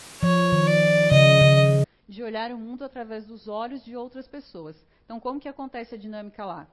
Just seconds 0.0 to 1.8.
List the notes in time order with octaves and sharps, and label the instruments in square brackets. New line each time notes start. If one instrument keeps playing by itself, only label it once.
[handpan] F3 [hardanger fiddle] C#5
[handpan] D#3
[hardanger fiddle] D5
[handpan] C#3 [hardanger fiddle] D#5
[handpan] C#3